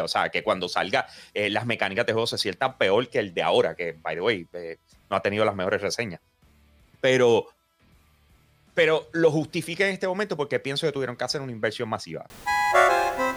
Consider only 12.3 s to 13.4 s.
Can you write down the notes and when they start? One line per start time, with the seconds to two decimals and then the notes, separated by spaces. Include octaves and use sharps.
12.47 G#5 B5
12.74 F#4 C#5 D5 E5 F5
12.88 F4 G4 C5 G#5
13.18 C4 C5 B5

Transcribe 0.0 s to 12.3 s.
O sea, que cuando salga eh, las mecánicas de juego se sientan peor que el de ahora, que, by the way, eh, no ha tenido las mejores reseñas. Pero, pero lo justifica en este momento porque pienso que tuvieron que hacer una inversión masiva